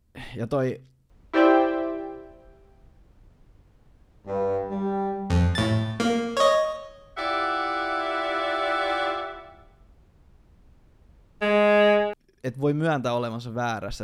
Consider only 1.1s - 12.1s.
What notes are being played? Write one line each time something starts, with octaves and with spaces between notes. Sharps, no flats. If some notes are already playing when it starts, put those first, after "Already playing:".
E4 G4 C5 D5 E5 G5
G2
G3
F2
A2 A6
A#3
C#5 D#5
E4 F4 G4 D5 E5 F#5
G#3